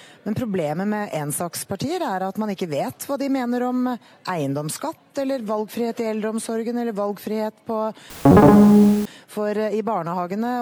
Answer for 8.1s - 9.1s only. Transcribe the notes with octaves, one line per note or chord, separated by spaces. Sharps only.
C#3
F#2
G#3
D3
G#3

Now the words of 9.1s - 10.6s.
for, i barnehagene.